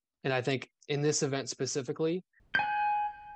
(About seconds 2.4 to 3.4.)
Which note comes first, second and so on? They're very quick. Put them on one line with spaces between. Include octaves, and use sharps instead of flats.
G6 G#5 F#6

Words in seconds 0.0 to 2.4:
And I think in this event specifically,